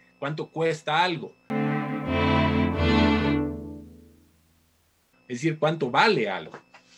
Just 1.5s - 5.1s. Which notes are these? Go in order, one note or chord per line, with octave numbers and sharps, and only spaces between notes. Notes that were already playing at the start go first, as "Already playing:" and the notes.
Already playing: D3 A3 C4
F2 D3 A3 C4 E4
E2 D3 A3 D4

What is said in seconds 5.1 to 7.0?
Es decir, ¿cuánto vale algo?